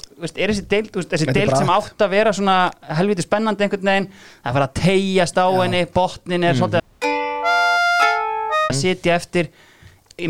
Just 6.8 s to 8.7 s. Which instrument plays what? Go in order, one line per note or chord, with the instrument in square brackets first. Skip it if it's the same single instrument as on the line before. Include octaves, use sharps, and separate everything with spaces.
[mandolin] D4 B4
[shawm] F5
[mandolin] A4 G#5 E6
[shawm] D#5